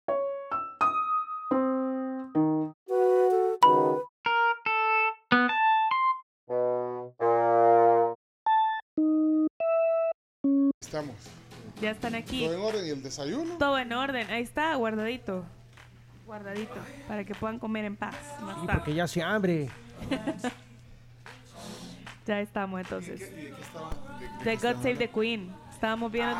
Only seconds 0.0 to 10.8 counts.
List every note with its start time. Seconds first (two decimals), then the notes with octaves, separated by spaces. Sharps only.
0.08 C#5
0.52 E6
0.81 D#6
1.51 C4
2.35 D#3
2.90 F#4 B4
3.31 A4
3.63 C#2 D#3 F#4 B4 B5
4.26 A#4
4.66 A4
5.32 B3
5.49 A5
5.91 C6
6.49 B2
7.21 A#2
8.46 A5
8.97 D#4
9.60 E5
10.44 C#4